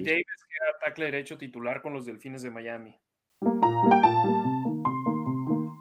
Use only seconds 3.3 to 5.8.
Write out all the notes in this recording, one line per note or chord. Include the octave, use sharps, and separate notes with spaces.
G3 A#3
A#2 A#5
G3 A#3
G5
A#2 A5
G3 A#3
C3
D#3 A#3
C3 C6
D#3 A#3
C3
D#3 A#3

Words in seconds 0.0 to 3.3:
que era tackle derecho titular con los Delfines de Miami.